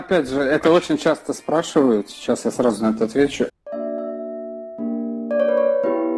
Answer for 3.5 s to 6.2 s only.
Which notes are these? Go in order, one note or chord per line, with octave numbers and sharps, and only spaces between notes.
D5
A#3 D4 F#4 E5
E5
A#3 D4 G4
D5
C#5
B4
C#5
B3 E4 G4 B4